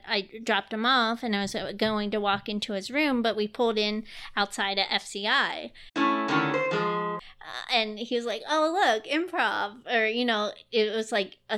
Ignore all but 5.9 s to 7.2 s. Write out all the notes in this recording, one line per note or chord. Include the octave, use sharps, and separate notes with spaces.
A3 C#4 E4
D3 D#3 A3 C#4 E4 G4
C5
F3 G#3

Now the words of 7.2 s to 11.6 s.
Uh, and he was like, "Oh, look, improv." Or you know, it was like a